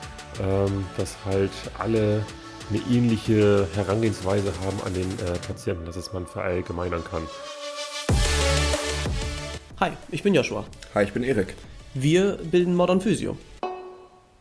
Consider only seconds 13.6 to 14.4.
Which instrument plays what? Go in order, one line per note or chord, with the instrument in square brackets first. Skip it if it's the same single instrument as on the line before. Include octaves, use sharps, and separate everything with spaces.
[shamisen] F#4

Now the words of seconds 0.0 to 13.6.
ähm, dass halt alle eine ähnliche Herangehensweise haben an den äh, Patienten, dass es man verallgemeinern kann. Hi, ich bin Joshua. Hi, ich bin Erik. Wir bilden Modern Physio.